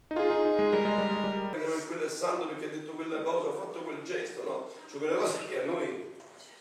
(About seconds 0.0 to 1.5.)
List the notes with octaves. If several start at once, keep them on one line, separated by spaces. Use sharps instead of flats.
D#4
F4 G#4
D#4
D#4
G#3
G3 A#4
G#3
G3
G#3
G3